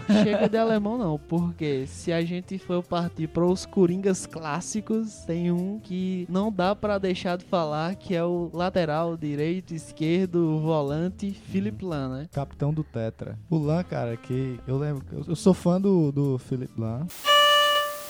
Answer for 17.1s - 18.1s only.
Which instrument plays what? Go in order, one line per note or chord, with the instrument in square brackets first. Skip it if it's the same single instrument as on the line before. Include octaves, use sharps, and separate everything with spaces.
[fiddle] D5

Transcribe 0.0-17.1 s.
Chega de alemão não, porque se a gente for partir para os coringas clássicos, tem um que não dá pra deixar de falar, que é o lateral direito, esquerdo, volante, Philip Lahm, né? Capitão do Tetra. O Lan, cara, que eu lembro. eu- Eu sou fã do, do Philip Lan.